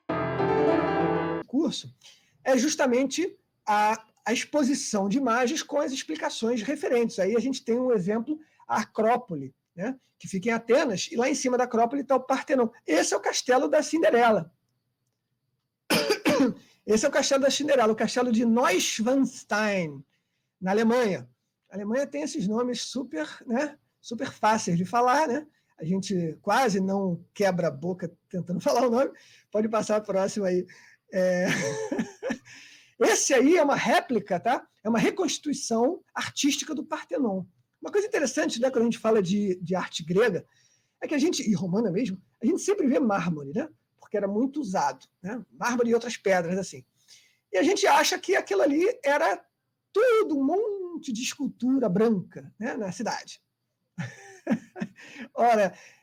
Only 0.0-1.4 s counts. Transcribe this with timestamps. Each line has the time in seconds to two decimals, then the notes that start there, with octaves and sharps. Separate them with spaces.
0.09 F2 C3 E3 E4
0.38 F2 D3 F3 G4
0.48 A4
0.58 D4
0.67 F2 E3 E4
0.78 E4
0.87 G4
0.97 F2 E3
1.07 A4
1.16 B4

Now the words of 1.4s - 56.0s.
curso é justamente a, a exposição de imagens com as explicações referentes. Aí a gente tem um exemplo, a Acrópole, né, que fica em Atenas, e lá em cima da Acrópole está o Partenon. Esse é o castelo da Cinderela. Esse é o castelo da Cinderela, o castelo de Neuschwanstein, na Alemanha. A Alemanha tem esses nomes super, né, super fáceis de falar, né? A gente quase não quebra a boca tentando falar o nome. Pode passar a próxima aí. É... Esse aí é uma réplica, tá? É uma reconstituição artística do Partenon. Uma coisa interessante, né, quando a gente fala de, de arte grega, é que a gente, e romana mesmo, a gente sempre vê mármore, né? Porque era muito usado, né? Mármore e outras pedras, assim. E a gente acha que aquilo ali era tudo um monte de escultura branca né, na cidade. Ora,